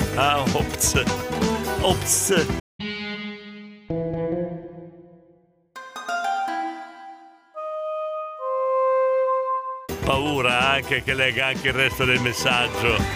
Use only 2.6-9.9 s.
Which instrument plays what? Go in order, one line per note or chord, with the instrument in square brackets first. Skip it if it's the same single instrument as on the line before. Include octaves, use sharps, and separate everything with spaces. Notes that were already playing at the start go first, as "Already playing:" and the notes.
[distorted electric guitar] G#3
[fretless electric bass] E3
E3
F3
[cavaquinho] C5
D#6
F5
G5
E4
[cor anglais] D#5
C5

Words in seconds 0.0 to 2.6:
Ah, ops. Ops.